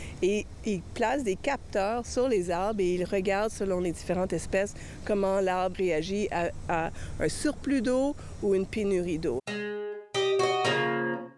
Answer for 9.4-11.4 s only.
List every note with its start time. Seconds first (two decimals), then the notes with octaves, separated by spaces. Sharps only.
9.47 G#3
10.14 G4 D#5
10.39 F#4 D#5
10.65 C#3 F3 A#3